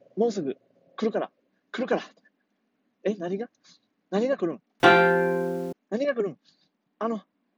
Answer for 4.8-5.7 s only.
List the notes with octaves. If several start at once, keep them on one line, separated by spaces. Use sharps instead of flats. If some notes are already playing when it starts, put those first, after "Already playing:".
F3 C4 F4 G4